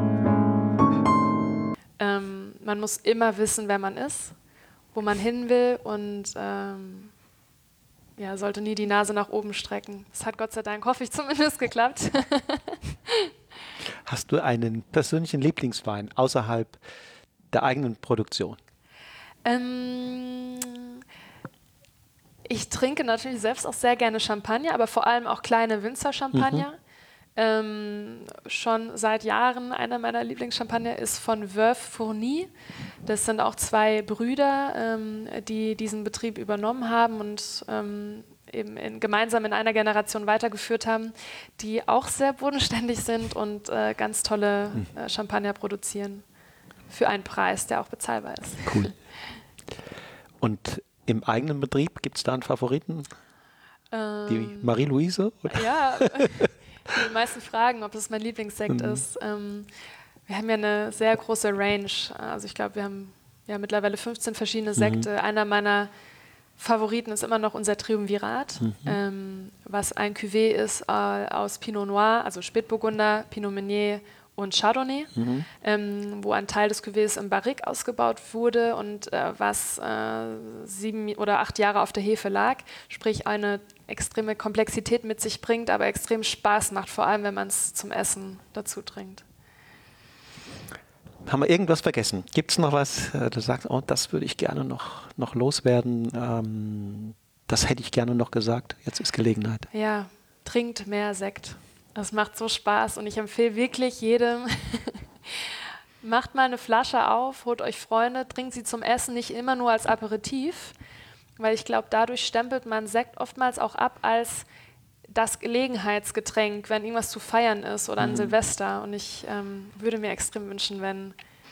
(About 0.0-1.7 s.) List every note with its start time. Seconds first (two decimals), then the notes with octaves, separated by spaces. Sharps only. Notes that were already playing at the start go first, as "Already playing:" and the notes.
Already playing: A2 G#3 C#4
0.24 A2 G#3 C#4
0.79 C3 D#3 A3 C#4 C#6
1.06 C6